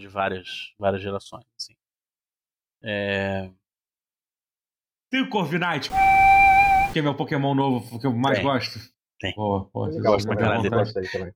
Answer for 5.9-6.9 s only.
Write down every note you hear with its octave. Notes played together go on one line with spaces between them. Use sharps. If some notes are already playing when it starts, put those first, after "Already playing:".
G5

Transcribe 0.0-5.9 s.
de várias, várias gerações. Assim. É... Tem o Corviknight,